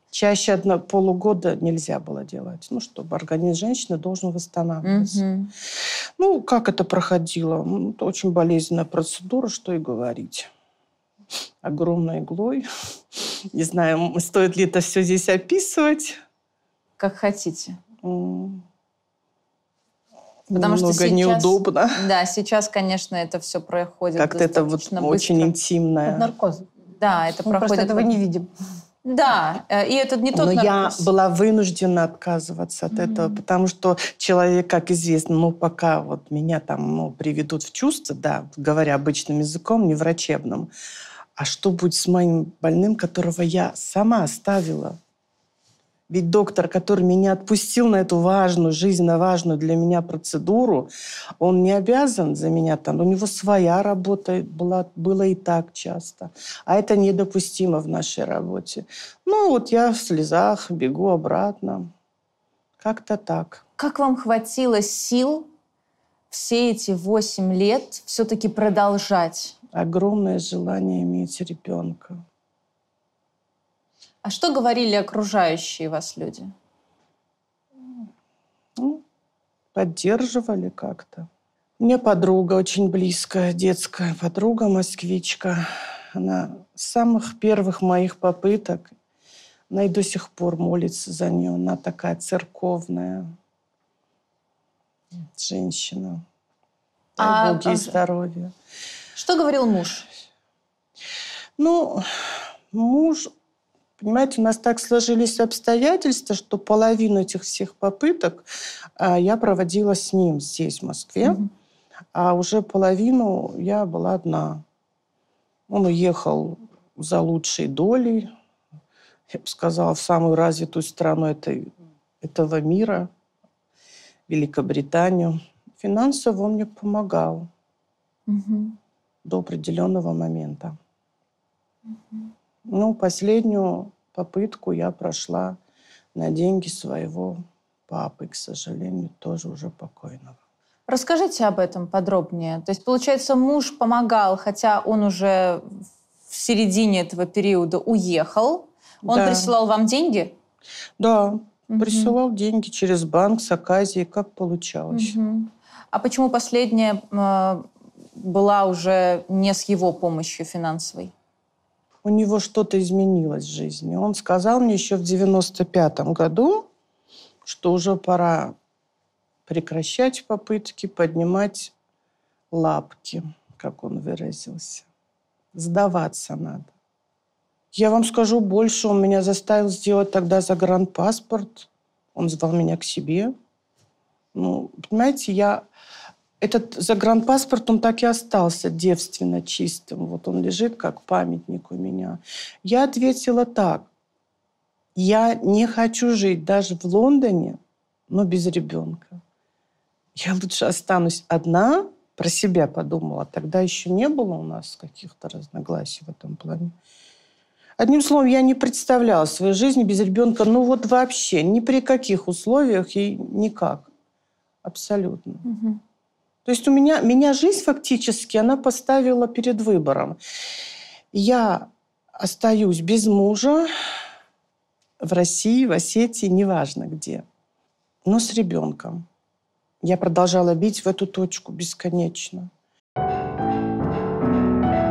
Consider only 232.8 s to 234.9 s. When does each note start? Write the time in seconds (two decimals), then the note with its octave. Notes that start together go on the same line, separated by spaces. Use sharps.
232.96 E1 D2 D3 G3 F#5
233.38 A1 A2 E3 A3 G5
233.80 G1 G2 D3 F#3 A3
234.21 E1 E2 B2 F#3 A3
234.62 B1 A2 E3 A3 F#5
234.72 E5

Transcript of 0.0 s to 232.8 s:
Чаще одно, полугода нельзя было делать, ну, чтобы организм женщины должен восстанавливаться. Мгм. Ну, как это проходило? Ну, Это очень болезненная процедура, что и говорить. Огромной иглой. Не знаю, стоит ли это все здесь описывать. Как хотите. Потому что Немного сейчас- неудобно. Да, сейчас, конечно, это все проходит Как-то это вот достаточно очень быстро. интимное. Под наркозом. Да, это Мы просто проходит... этого не видим. Да, э, и это не тот Но я наркоз. была вынуждена отказываться от этого, потому что человек, как известно, ну, пока вот меня там ну, приведут в чувство, да, говоря обычным языком, не врачебным, а что будет с моим больным, которого я сама оставила? Ведь доктор, который меня отпустил на эту важную, жизненно важную для меня процедуру, он не обязан за меня там. У него своя работа была, было и так часто. А это недопустимо в нашей работе. Ну, вот я в слезах бегу обратно. Как-то так. Как вам хватило сил все эти восемь лет все-таки продолжать? Огромное желание иметь ребенка. А что говорили окружающие вас люди? Ну, поддерживали как-то. У меня подруга очень близкая, детская подруга, москвичка. Она с самых первых моих попыток, она и до сих пор молится за нее. Она такая церковная женщина. Дай А, ей а, здоровья. Что говорил муж? Ну, муж, понимаете, у нас так сложились обстоятельства, что половину этих всех попыток а, я проводила с ним здесь, в Москве, Мгм. а уже половину я была одна. Он уехал за лучшей долей, я бы сказала, в самую развитую страну этой, этого мира, Великобританию. Финансово он мне помогал Мгм. До определенного момента. Ну, последнюю попытку я прошла на деньги своего папы, к сожалению, тоже уже покойного. Расскажите об этом подробнее. То есть, получается, муж помогал, хотя он уже в середине этого периода уехал. Он Да. присылал вам деньги? Да, Мгм. присылал деньги через банк с оказией, как получалось. Мгм. А почему последняя э, была уже не с его помощью финансовой? У него что-то изменилось в жизни. Он сказал мне еще в 95 году, что уже пора прекращать попытки поднимать лапки, как он выразился. Сдаваться надо. Я вам скажу больше, он меня заставил сделать тогда загранпаспорт. Он звал меня к себе. Ну, понимаете, я... Этот загранпаспорт, он так и остался девственно чистым. Вот он лежит как памятник у меня. Я ответила так. Я не хочу жить даже в Лондоне, но без ребенка. Я лучше останусь одна, про себя подумала. Тогда еще не было у нас каких-то разногласий в этом плане. Одним словом, я не представляла своей жизни без ребенка, ну вот вообще, ни при каких условиях и никак. Абсолютно. Мгм. То есть у меня, меня жизнь фактически, она поставила перед выбором. Я остаюсь без мужа в России, в Осетии, неважно где, но с ребенком. Я продолжала бить в эту точку бесконечно.